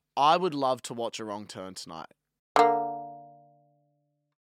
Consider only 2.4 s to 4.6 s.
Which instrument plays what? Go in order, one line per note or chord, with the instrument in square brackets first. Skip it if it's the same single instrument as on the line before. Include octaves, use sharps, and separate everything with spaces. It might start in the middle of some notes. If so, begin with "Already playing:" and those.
[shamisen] D3 A#3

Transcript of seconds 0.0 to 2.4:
I would love to watch a wrong turn tonight